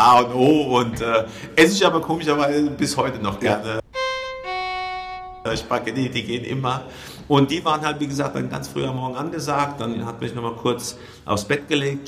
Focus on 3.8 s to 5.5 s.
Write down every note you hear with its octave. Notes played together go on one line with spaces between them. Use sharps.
C5
F#4